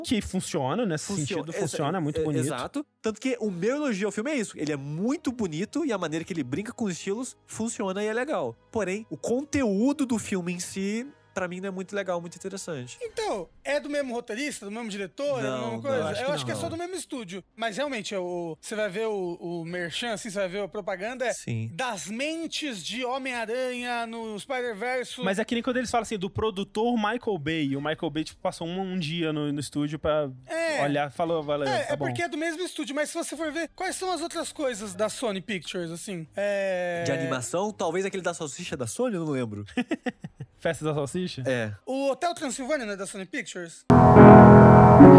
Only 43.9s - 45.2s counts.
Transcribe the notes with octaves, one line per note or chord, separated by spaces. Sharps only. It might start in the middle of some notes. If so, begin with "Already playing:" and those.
Already playing: F#1 E2 B2 G#3
F#1 E2 B2 G#3
C#3 F#3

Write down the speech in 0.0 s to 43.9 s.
Que funciona, nesse sentido, Exa- funciona, é muito é- bonito. Exato. Tanto que o meu elogio ao filme é isso. Ele é muito bonito e a maneira que ele brinca com os estilos funciona e é legal. Porém, o conteúdo do filme em si, pra mim, não é muito legal, muito interessante. Então, é do mesmo roteirista, do mesmo diretor, é da Não, mesma não, coisa? eu eu acho acho, que que, não. é só do mesmo estúdio. Mas realmente, o, você vai ver o, o Merchan, assim, você vai ver a propaganda é Sim. das mentes de Homem-Aranha no Spider-Verse. Mas é que nem quando eles falam assim, do produtor Michael Bay. E o Michael Bay, tipo, passou um, um dia no, no estúdio pra É. olhar falou, valeu, É, tá é bom. porque é do mesmo estúdio, mas se você for ver, quais são as outras coisas da Sony Pictures, assim? É... De animação, talvez aquele da salsicha da Sony, eu não lembro. Festa da Salsicha? é. O Hotel Transilvânia não é da Sony Pictures?